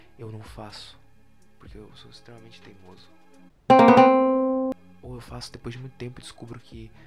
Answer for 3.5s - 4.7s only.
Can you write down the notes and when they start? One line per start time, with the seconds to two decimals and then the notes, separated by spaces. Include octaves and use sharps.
3.70 C4
3.79 A#3
3.88 B3
3.97 C4